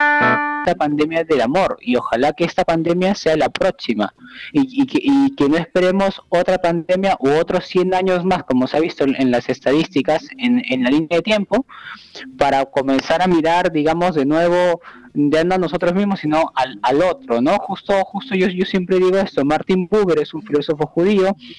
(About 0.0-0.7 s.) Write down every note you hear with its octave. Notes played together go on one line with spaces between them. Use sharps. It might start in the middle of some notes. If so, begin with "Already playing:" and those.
Already playing: D4
B2 A3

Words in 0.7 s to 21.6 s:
la pandemia del amor. Y ojalá que esta pandemia sea la próxima y, que, y que, no esperemos otra pandemia u otros 100 años más, como se ha visto en, las estadísticas, en, la línea de tiempo, para comenzar a mirar, digamos, de nuevo ya no a nosotros mismos, sino al, al otro, ¿no? Justo, justo yo, yo siempre digo esto, Martin Buber es un filósofo judío